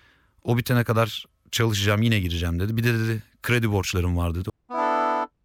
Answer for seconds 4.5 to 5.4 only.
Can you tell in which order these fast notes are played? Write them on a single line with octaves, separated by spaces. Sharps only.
B3 E4 D4 A4